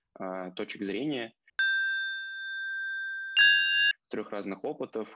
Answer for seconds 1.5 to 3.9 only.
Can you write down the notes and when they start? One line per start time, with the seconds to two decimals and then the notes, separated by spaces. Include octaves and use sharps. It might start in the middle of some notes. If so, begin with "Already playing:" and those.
1.59 G6
3.37 G6 G#6 F7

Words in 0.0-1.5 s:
э, точек зрения,